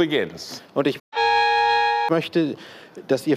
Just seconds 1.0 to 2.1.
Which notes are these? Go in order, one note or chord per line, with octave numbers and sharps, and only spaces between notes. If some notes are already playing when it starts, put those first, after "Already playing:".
A#4 G#5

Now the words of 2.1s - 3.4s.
möchte, dass ihr